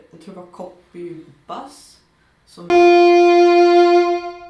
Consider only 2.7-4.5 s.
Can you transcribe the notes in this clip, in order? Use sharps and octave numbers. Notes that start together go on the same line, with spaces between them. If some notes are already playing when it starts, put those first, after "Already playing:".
Already playing: F4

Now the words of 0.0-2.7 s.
jag tror det var Copybuzz, som